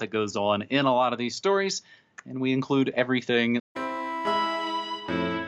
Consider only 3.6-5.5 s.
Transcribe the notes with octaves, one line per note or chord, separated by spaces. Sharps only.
C4 E4
G#3 E5 B5
F2 A2 E4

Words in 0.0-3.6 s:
that goes on in a lot of these stories and we include everything